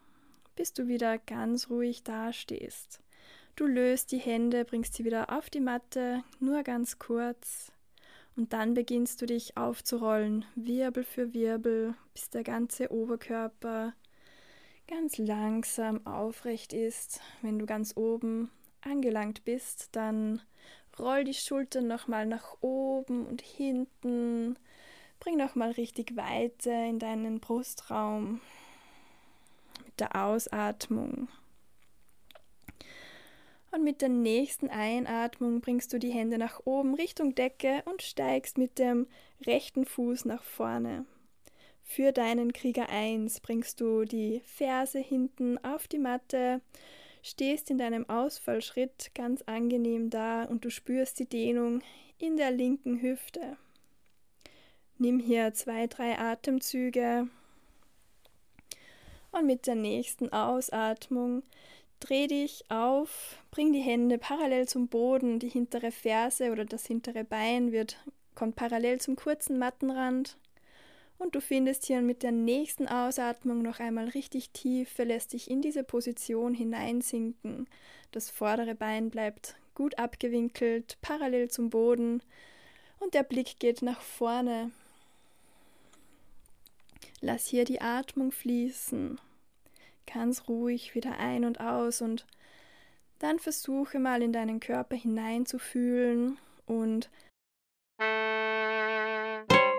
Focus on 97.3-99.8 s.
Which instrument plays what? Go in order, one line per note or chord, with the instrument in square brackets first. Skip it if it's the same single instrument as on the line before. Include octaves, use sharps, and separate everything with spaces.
[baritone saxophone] A3
[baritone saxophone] G3 [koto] C5 C#5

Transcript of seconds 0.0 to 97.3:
bis du wieder ganz ruhig dastehst. Du löst die Hände, bringst sie wieder auf die Matte, nur ganz kurz. Und dann beginnst du dich aufzurollen, Wirbel für Wirbel, bis der ganze Oberkörper ganz langsam aufrecht ist. Wenn du ganz oben angelangt bist, dann roll die Schultern nochmal nach oben und hinten. Bring nochmal richtig Weite in deinen Brustraum mit der Ausatmung. Und mit der nächsten Einatmung bringst du die Hände nach oben Richtung Decke und steigst mit dem rechten Fuß nach vorne. Für deinen Krieger 1 bringst du die Ferse hinten auf die Matte, stehst in deinem Ausfallschritt ganz angenehm da und du spürst die Dehnung in der linken Hüfte. Nimm hier zwei, drei Atemzüge und mit der nächsten Ausatmung Dreh dich auf, bring die Hände parallel zum Boden, die hintere Ferse oder das hintere Bein wird, kommt parallel zum kurzen Mattenrand. Und du findest hier mit der nächsten Ausatmung noch einmal richtig tief, verlässt dich in diese Position hineinsinken. Das vordere Bein bleibt gut abgewinkelt, parallel zum Boden und der Blick geht nach vorne. Lass hier die Atmung fließen, ganz ruhig wieder ein und aus und dann versuche mal in deinen Körper hineinzufühlen und